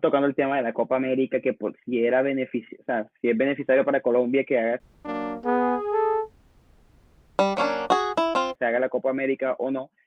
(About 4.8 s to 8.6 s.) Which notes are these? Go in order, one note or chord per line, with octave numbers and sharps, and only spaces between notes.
F#3 A#3 D4
B3 G#4
A4
G3
F#3 A#3 C#4 D4
F#4 G#4
E4
C4 F4